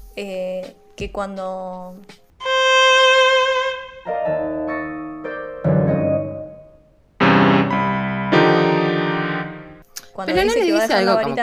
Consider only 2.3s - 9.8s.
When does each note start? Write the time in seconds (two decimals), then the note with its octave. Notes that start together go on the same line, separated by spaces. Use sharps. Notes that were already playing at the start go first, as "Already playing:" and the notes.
2.45 C5
4.05 A#4 D5 D#5 F5 A5 A#5
4.25 D#2 E5 A5
4.67 C#6 D#6 E6 A6 A#6 C#7
5.24 A#4 C5 D5 E6 G6
5.64 D#1 C2 F#2 D3 E3
5.87 G2 G#3 C#4 D#5 G#6 C#7
7.20 E2 G2 C3 C#4
7.71 C2 B5
8.32 D3 D#3 F3 D#4 G4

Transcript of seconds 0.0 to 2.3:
eh, que cuando,